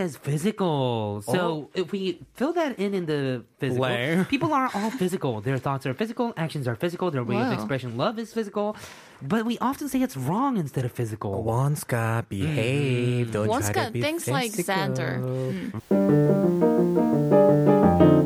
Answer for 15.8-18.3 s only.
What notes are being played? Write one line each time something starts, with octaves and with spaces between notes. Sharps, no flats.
G3 D4
D3
G3 D4
F3
A#3 D#4 A#4
F3
A#3 D#4 A#4
D3
G3 D4 G#4 D5
D3
G3 D4 G#4 D5
F2
D3 F3 C4 D#4